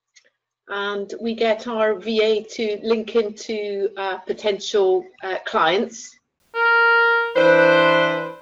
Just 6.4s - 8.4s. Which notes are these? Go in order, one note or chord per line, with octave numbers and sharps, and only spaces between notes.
A#4
E3 D4 B4 C5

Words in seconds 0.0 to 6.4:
and we get our VA to link into uh, potential uh, clients